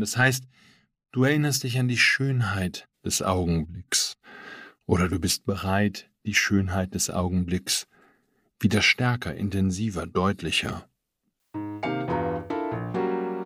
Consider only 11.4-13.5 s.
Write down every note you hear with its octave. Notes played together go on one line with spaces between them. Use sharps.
G#2
C3 D#3 A#3 G4 F5 C#7
E2 G2 B3 F4 F#4 A#5
D4 E4 F4 A4 A#4 E5
A#1
F#3 G3 A#3 C#4 F#4 G4